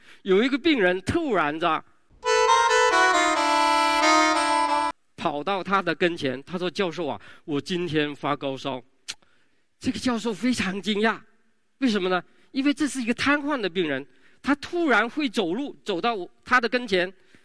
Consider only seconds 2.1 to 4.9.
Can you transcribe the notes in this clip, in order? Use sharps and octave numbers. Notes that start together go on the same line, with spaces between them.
A4 B4
A#4 C5
A4 B4
E4 F#4
D#4 F4
D4 E4
D#4 F4
D4 E4
D4 E4